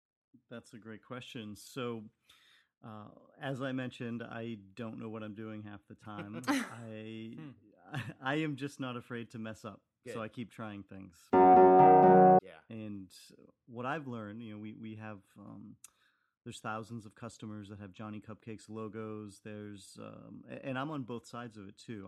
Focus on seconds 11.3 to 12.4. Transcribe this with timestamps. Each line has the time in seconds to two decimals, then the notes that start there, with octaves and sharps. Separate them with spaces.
11.33 F#2
11.56 F#2
11.79 D#3
12.03 F#3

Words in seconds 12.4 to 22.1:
Yeah. And what I've learned, you know, we we have um, there's thousands of customers that have Johnny Cupcakes logos. There's um, and I'm on both sides of it too.